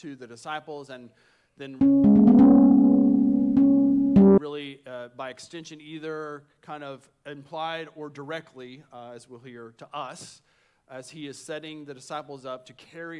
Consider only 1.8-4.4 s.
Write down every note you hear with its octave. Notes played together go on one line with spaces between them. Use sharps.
C#4
G#3
A#3
B3
C#4
C#4
G3